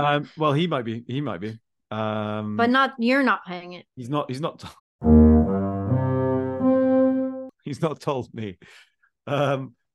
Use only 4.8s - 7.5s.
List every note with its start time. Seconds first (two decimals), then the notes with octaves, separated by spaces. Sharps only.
5.03 D#2
5.46 G2
5.88 C3
6.63 C4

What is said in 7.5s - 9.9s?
He's not told me. Um,